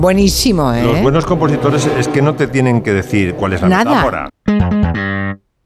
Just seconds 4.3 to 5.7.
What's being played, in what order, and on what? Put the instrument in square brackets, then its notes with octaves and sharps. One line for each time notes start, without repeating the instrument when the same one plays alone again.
[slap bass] G#3
F2
G#3
E2
G2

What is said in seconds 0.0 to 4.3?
Buenísimo, ¿eh? Los buenos compositores es que no te tienen que decir cuál es la nada.